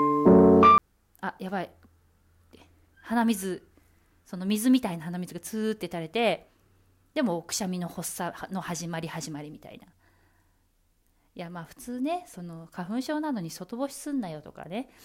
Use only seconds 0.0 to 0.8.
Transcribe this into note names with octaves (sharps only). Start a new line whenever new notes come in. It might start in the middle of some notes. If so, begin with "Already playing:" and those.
Already playing: D3 C6
F#2 F#3 A3
D6